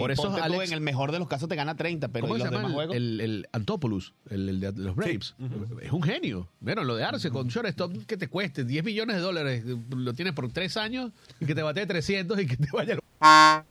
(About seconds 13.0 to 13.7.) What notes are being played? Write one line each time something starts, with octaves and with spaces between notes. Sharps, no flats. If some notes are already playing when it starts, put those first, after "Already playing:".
D#3